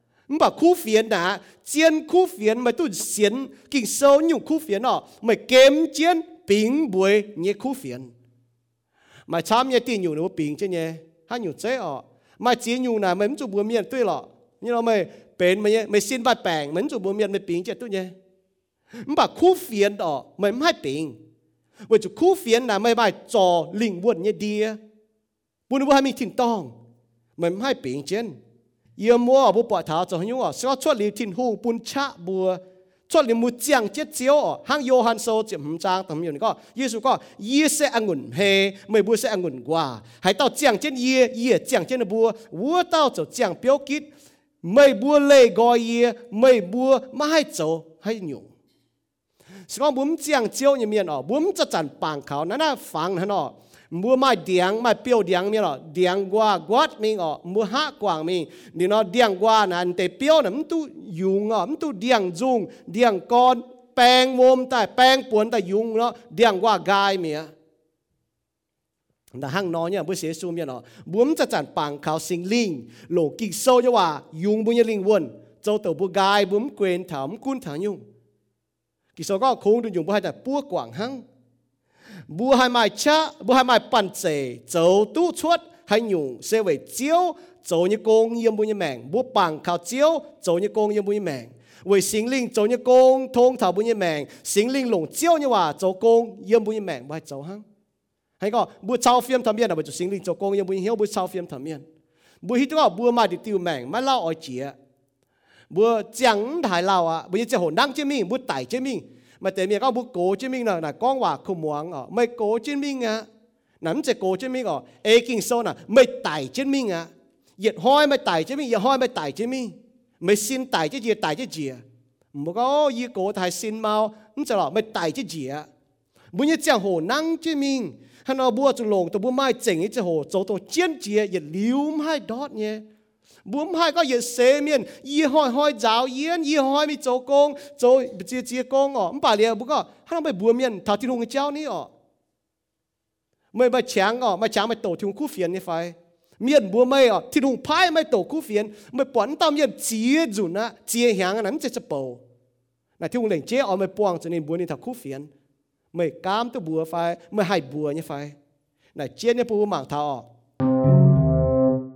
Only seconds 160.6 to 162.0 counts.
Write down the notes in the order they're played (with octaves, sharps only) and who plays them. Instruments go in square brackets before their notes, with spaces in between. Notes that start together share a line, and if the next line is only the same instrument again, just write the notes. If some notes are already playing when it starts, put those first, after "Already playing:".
Already playing: [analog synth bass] C3
[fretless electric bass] C#3 F#3
D#2